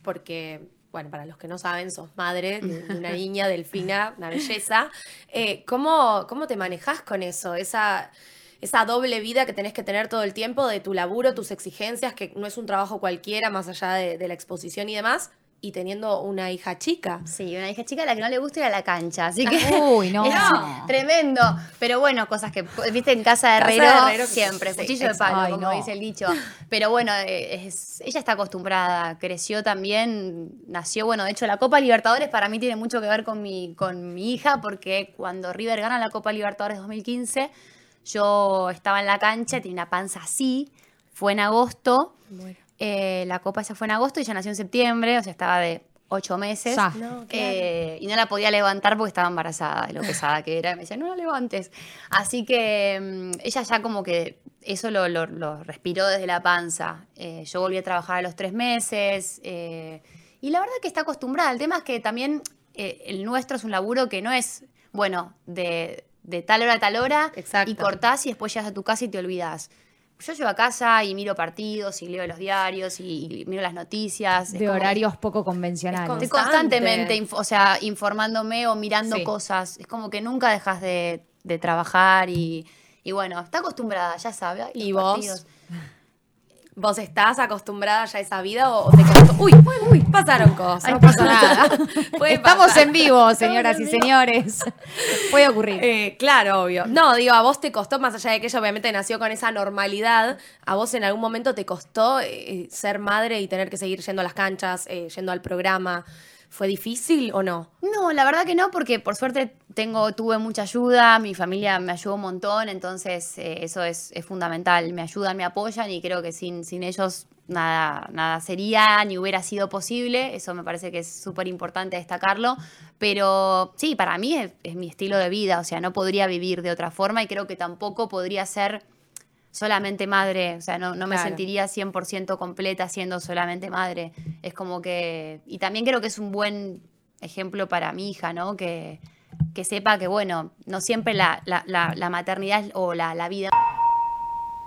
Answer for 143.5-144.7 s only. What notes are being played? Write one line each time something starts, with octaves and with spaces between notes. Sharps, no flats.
A#5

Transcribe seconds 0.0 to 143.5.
Porque, bueno, para los que no saben, sos madre de una niña, Delfina, una belleza. Eh, ¿cómo, ¿Cómo te manejas con eso? Esa, esa doble vida que tenés que tener todo el tiempo de tu laburo, tus exigencias, que no es un trabajo cualquiera, más allá de, de la exposición y demás, y teniendo una hija chica. Sí, una hija chica a la que no le gusta ir a la cancha, así que... Uy, no. Es tremendo. Pero bueno, cosas que, viste, en casa de Casa de herrero, siempre, sí, cuchillo de palo, Ay, como no. dice el dicho. Pero bueno, eh, es- ella está acostumbrada, creció también, nació, bueno, de hecho la Copa Libertadores para mí tiene mucho que ver con mi, con mi hija, porque cuando River gana la Copa Libertadores 2015, yo estaba en la cancha, tenía una panza así, fue en agosto. Eh, la copa esa fue en agosto y ella nació en septiembre, o sea, estaba de ocho meses. Ya. No. Eh, y no la podía levantar porque estaba embarazada de lo pesada que era. Y me decía, no la levantes. Así que mm, ella ya como que eso lo, lo- lo respiró desde la panza. Eh, yo volví a trabajar a los tres meses. eh, y la verdad que está acostumbrada. El tema es que también eh, el nuestro es un laburo que no es, bueno, de, de tal hora a tal hora Exacto. y cortás y después llegas a tu casa y te olvidas. Yo llego a casa y miro partidos y leo los diarios y, y miro las noticias. Es De como horarios poco convencionales. con- Estoy Constante. constantemente, inf- o sea, informándome o mirando Sí. cosas. Es como que nunca dejas de, de trabajar y, y bueno, está acostumbrada, ya sabe. ¿Y vos? partidos. ¿Vos estás acostumbrada ya a esa vida o te costó? Uy, uy, uy, pasaron cosas. No pasa nada. Estamos pasar. en vivo, señoras y señores. Puede ocurrir. Eh, claro, obvio. No, digo, a vos te costó, más allá de que ella obviamente nació con esa normalidad, a vos en algún momento te costó eh, ser madre y tener que seguir yendo a las canchas, eh, yendo al programa. ¿Fue difícil o no? No, la verdad que no, porque por suerte tengo, tuve mucha ayuda, mi familia me ayudó un montón, entonces eh, eso es, es fundamental. Me ayudan, me apoyan y creo que sin, sin ellos nada, nada sería ni hubiera sido posible. Eso me parece que es súper importante destacarlo. Pero sí, para mí es, es mi estilo de vida, o sea, no podría vivir de otra forma y creo que tampoco podría ser solamente madre, o sea, no, no me Claro. sentiría 100% completa siendo solamente madre. Es como que, y también creo que es un buen ejemplo para mi hija, ¿no? Que, que sepa que, bueno, no siempre la, la- la- la maternidad o la, la vida